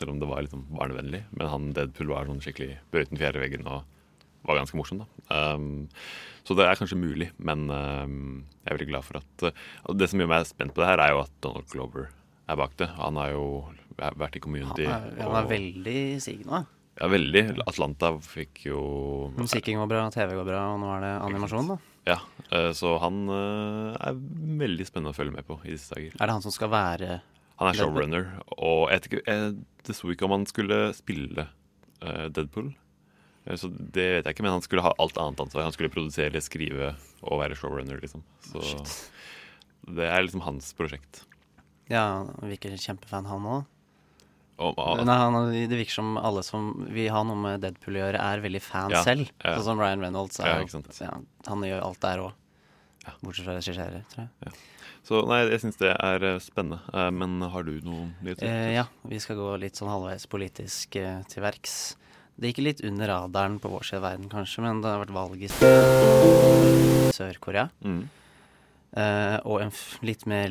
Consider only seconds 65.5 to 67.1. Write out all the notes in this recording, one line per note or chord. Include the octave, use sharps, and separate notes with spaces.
C3 A#4
C3
A3
E3
C3
C3
A3